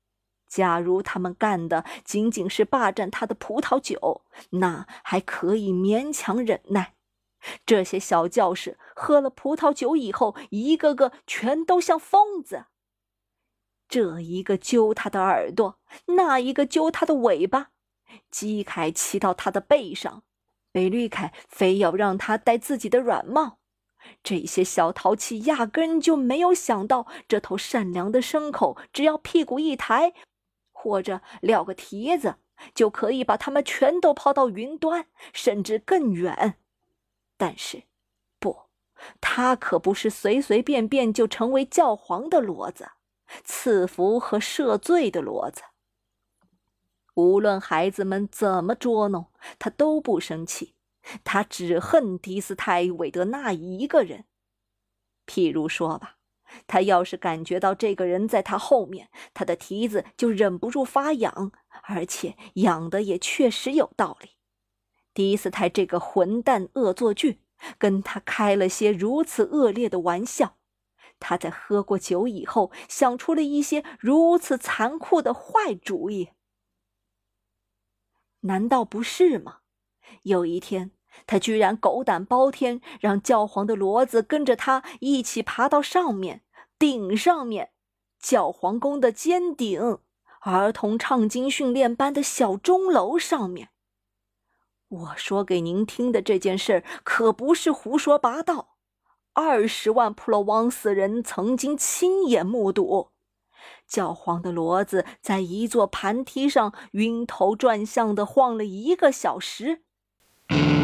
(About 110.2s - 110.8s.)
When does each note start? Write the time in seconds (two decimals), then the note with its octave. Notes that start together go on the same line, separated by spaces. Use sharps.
110.51 E2 D3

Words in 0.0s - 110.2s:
假如他们干的仅仅是霸占他的葡萄酒，那还可以勉强忍耐。这些小教士喝了葡萄酒以后，一个个全都像疯子。这一个揪他的耳朵，那一个揪他的尾巴，基凯骑到他的背上，贝绿凯非要让他戴自己的软帽。这些小淘气压根就没有想到，这头善良的牲口只要屁股一抬，或者撂个蹄子，就可以把他们全都抛到云端，甚至更远。但是，不，他可不是随随便便就成为教皇的骡子，赐福和赦罪的骡子。无论孩子们怎么捉弄他，都不生气。他只恨迪斯泰韦德纳一个人。譬如说吧，他要是感觉到这个人在他后面，他的蹄子就忍不住发痒，而且痒的也确实有道理。迪斯泰这个混蛋恶作剧，跟他开了些如此恶劣的玩笑。他在喝过酒以后，想出了一些如此残酷的坏主意。难道不是吗？有一天，他居然狗胆包天，让教皇的骡子跟着他一起爬到上面顶上面，教皇宫的尖顶，儿童唱经训练班的小钟楼上面。我说给您听的这件事儿可不是胡说八道，二十万普罗旺斯人曾经亲眼目睹，教皇的骡子在一座盘梯上晕头转向的晃了一个小时，